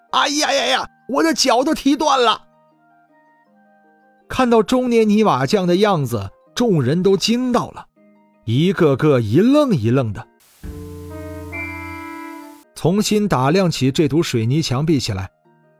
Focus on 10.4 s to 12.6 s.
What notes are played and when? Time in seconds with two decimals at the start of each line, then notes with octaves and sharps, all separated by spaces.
10.63 F2 D3
11.10 D#4
11.52 D4 E4 C7 D7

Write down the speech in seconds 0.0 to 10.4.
哎呀呀呀，我的脚都踢断了！看到中年泥瓦匠的样子，众人都惊到了，一个个一愣一愣的。